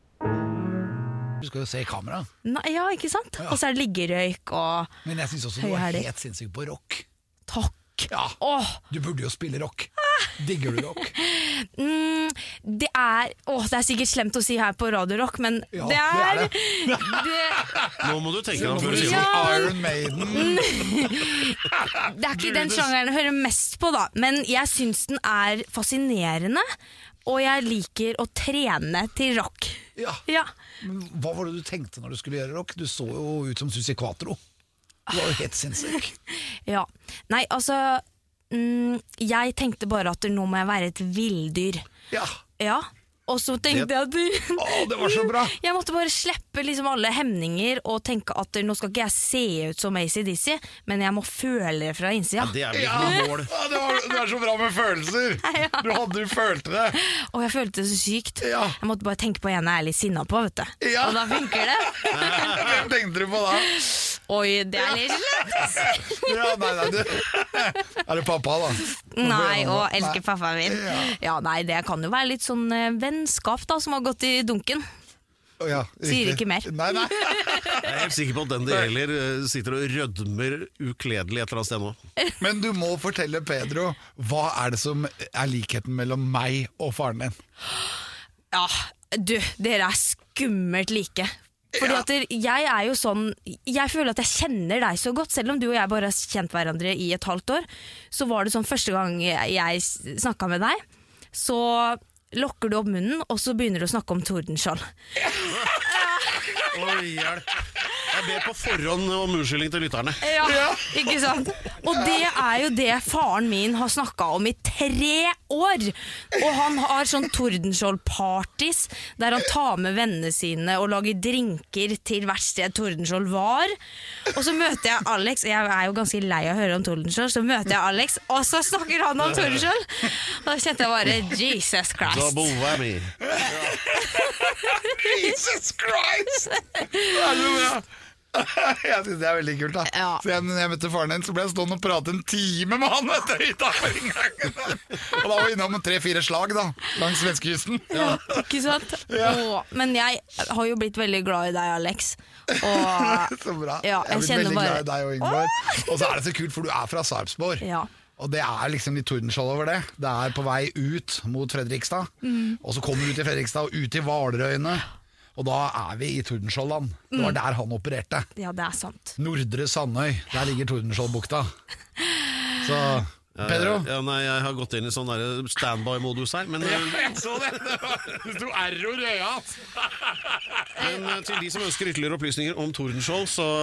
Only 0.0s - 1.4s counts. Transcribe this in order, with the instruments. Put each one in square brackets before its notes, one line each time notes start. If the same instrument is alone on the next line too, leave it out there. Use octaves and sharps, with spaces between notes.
[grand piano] A2 G#3 D#4 [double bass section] D#3
[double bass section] F#3
B2